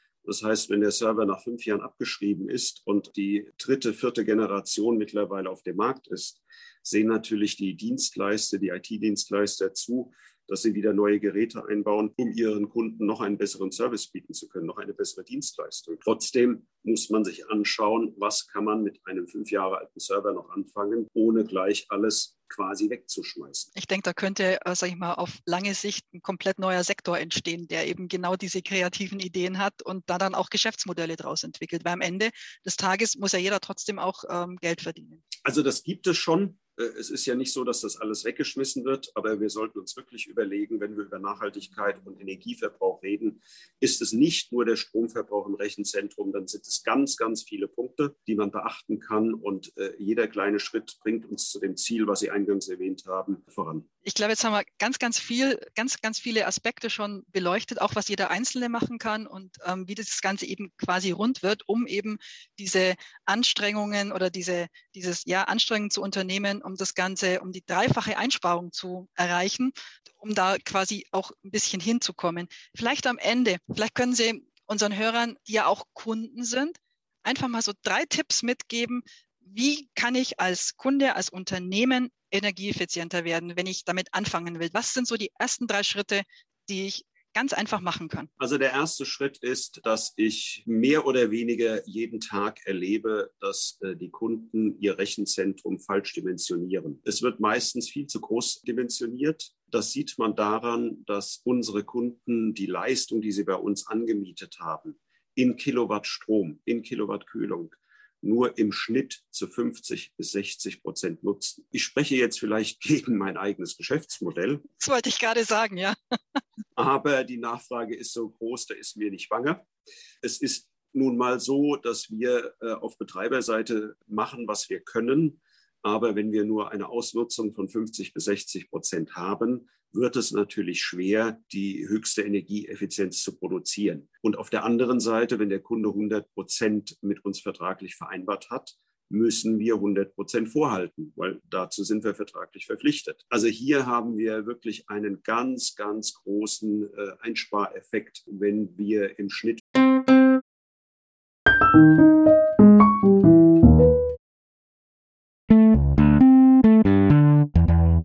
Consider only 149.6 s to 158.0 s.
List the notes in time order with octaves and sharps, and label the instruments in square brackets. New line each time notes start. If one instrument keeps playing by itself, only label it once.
[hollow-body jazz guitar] C4
C4
[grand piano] G6
E6
D#3
D#4
D#5
G#3
C#6
G3
E3
D#2
B4
[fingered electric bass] A3
C#2
D2
C4
A3
G2
D3
E2
E2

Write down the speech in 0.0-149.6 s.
Das heißt, wenn der Server nach fünf Jahren abgeschrieben ist und die dritte, vierte Generation mittlerweile auf dem Markt ist, sehen natürlich die Dienstleister, die IT-Dienstleister zu, dass sie wieder neue Geräte einbauen, um ihren Kunden noch einen besseren Service bieten zu können, noch eine bessere Dienstleistung. Trotzdem muss man sich anschauen, was kann man mit einem fünf Jahre alten Server noch anfangen, ohne gleich alles quasi wegzuschmeißen. Ich denke, da könnte, äh, sage ich mal, auf lange Sicht ein komplett neuer Sektor entstehen, der eben genau diese kreativen Ideen hat und da dann auch Geschäftsmodelle daraus entwickelt. Weil am Ende des Tages muss ja jeder trotzdem auch ähm, Geld verdienen. Also das gibt es schon. Äh, es ist ja nicht so, dass das alles weggeschmissen wird, aber wir sollten uns wirklich überlegen, wenn wir über Nachhaltigkeit und Energieverbrauch reden, ist es nicht nur der Stromverbrauch im Rechenzentrum, dann sind es ganz, ganz viele Punkte, die man beachten kann und äh, jeder kleine Schritt bringt uns zu dem Ziel, was Sie eingangs erwähnt haben, voran. Ich glaube, jetzt haben wir ganz, ganz viel, ganz, ganz viele Aspekte schon beleuchtet, auch was jeder Einzelne machen kann und ähm, wie das Ganze eben quasi rund wird, um eben diese Anstrengungen oder diese, dieses, ja, Anstrengungen zu unternehmen, um das Ganze, um die dreifache Einsparung zu erreichen, um da quasi auch ein bisschen hinzukommen. Vielleicht am Ende, vielleicht können Sie unseren Hörern, die ja auch Kunden sind, einfach mal so drei Tipps mitgeben, wie kann ich als Kunde, als Unternehmen energieeffizienter werden, wenn ich damit anfangen will? Was sind so die ersten drei Schritte, die ich ganz einfach machen kann? Also der erste Schritt ist, dass ich mehr oder weniger jeden Tag erlebe, dass äh, die Kunden ihr Rechenzentrum falsch dimensionieren. Es wird meistens viel zu groß dimensioniert. Das sieht man daran, dass unsere Kunden die Leistung, die sie bei uns angemietet haben, in Kilowatt Strom, in Kilowatt Kühlung, nur im Schnitt zu 50 bis 60 Prozent nutzen. Ich spreche jetzt vielleicht gegen mein eigenes Geschäftsmodell. Das wollte ich gerade sagen, ja. aber die Nachfrage ist so groß, da ist mir nicht bange. Es ist nun mal so, dass wir äh, auf Betreiberseite machen, was wir können. Aber wenn wir nur eine Ausnutzung von 50 bis 60 Prozent haben, wird es natürlich schwer, die höchste Energieeffizienz zu produzieren. Und auf der anderen Seite, wenn der Kunde 100 Prozent mit uns vertraglich vereinbart hat, müssen wir 100 Prozent vorhalten, weil dazu sind wir vertraglich verpflichtet. Also hier haben wir wirklich einen ganz, ganz großen äh, Einspareffekt, wenn wir im Schnitt